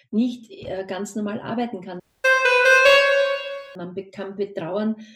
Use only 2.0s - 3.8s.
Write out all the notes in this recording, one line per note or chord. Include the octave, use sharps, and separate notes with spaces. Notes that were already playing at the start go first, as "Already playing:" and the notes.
C5
B4
C5
C#5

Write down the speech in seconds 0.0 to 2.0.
nicht äh, ganz normal arbeiten kann.